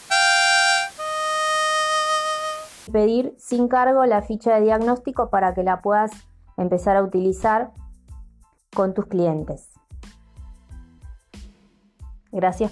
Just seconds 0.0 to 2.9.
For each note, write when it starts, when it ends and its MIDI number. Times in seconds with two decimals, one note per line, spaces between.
0.11 0.82 77
0.11 0.82 79
1.00 2.61 75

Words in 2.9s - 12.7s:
pedir sin cargo la ficha de diagnóstico para que la puedas empezar a utilizar con tus clientes. Gracias